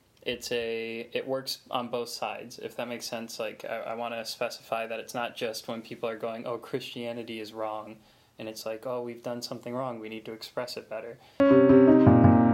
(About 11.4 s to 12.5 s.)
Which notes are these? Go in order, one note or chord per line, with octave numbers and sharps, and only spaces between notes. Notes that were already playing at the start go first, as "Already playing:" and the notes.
Already playing: C#4
C3
C3
D#4
A#2
A#2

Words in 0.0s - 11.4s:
it's a it works on both sides if that makes sense like i, I want to specify that it's not just when people are going oh christianity is wrong and it's like oh we've done something wrong we need to express it better.